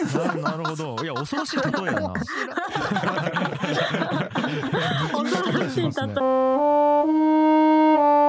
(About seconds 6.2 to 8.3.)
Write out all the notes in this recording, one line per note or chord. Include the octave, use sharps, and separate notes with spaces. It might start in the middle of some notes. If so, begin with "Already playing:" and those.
Already playing: C4
D4
D#4
D4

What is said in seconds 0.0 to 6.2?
いななるほど。いや、恐ろしい例えやな。恐ろしい例え、